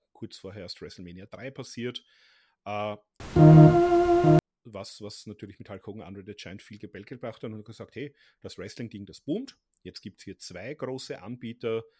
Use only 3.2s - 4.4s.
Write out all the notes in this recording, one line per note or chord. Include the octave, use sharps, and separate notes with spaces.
D#2 D#3 F4
D#3